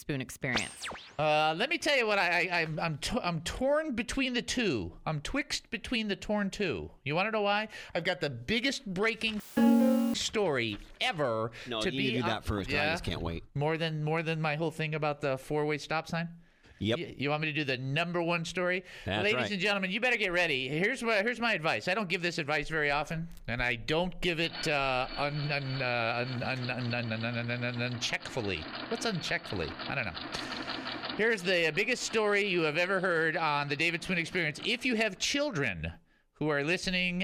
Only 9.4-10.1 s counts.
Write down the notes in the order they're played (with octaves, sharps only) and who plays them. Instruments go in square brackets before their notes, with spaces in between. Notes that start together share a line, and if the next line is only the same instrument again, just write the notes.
[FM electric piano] A#3 [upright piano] C#4
[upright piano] C4